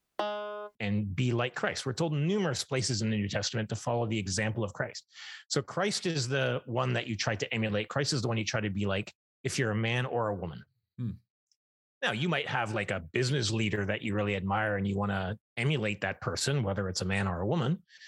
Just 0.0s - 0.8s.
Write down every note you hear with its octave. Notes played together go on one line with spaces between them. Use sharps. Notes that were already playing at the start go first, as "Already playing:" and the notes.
G#3